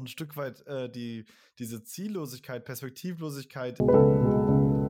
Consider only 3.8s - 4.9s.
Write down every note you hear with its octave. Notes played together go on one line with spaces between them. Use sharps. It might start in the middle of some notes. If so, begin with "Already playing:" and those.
Already playing: C#2 B2 G#3
B4
C#2 A4
B2 G#3
C#2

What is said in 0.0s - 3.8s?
ein Stück weit äh, die, diese Ziellosigkeit, Perspektivlosigkeit,